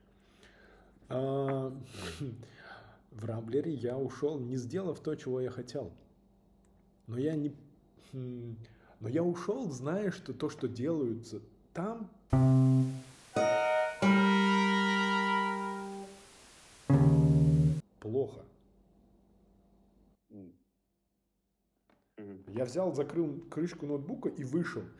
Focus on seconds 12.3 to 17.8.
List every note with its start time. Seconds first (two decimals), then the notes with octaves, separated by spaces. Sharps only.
12.33 C3
13.36 A#4 D#5 F#5
14.02 G3 A#4 B5
16.90 D#2 C#3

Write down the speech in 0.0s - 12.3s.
А, в Рамблере я ушел, не сделав то, чего я хотел. Но я не... Но я ушел, зная, что то, что делается там,